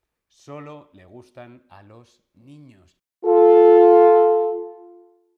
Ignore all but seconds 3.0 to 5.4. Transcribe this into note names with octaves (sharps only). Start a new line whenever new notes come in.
F4 A4